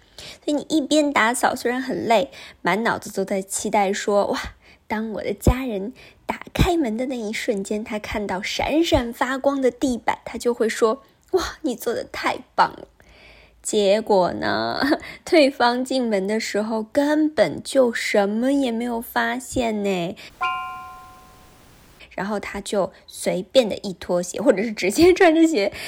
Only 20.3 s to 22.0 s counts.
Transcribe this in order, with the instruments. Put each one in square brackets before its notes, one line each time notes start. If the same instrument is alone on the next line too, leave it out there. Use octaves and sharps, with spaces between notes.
[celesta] F#5 C6 F6 D7 D#7 F7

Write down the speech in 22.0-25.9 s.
然后他就随便的一脱鞋，或者是直接穿着鞋